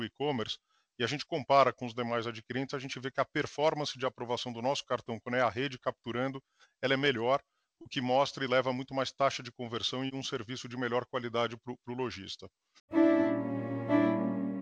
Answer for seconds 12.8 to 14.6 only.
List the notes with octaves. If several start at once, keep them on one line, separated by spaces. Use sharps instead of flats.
A#2 G3 A#3 C#4 D4 E4
D4 E4